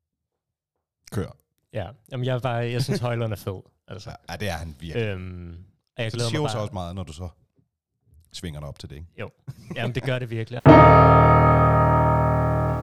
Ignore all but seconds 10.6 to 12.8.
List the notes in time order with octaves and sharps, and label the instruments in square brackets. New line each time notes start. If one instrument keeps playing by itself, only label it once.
[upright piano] D#1 D#4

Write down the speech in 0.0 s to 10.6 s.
Kør. Ja. Jamen, jeg, var, jeg synes, Højlund er fed. Altså. Ja, det er han virkelig. Øhm, og jeg så det glæder siger mig bare, også meget, når du så svinger dig op til det, ikke? Jo. Jamen, det gør det virkelig.